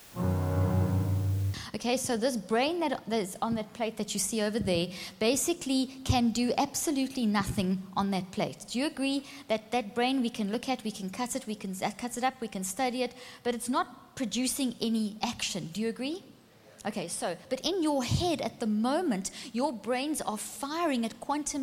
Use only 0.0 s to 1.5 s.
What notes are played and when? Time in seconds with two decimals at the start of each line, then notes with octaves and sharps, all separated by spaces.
0.16 F#2 B2 D#3
0.54 G2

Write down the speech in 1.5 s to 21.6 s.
Okay, so this brain that, that is on that plate that you see over there basically can do absolutely nothing on that plate. Do you agree that that brain we can look at, we can cut it, we can cut it up, we can study it, but it's not producing any action. Do you agree? Okay, so, but in your head at the moment, your brains are firing at quantum